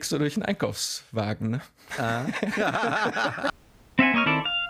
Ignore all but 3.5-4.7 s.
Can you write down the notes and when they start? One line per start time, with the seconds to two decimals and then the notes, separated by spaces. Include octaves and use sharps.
3.99 C4 E5 F#5 G#5
4.14 A#3 C#5 D#5 C#6 F6
4.26 D#3 C4 E4 A4 D5
4.45 F5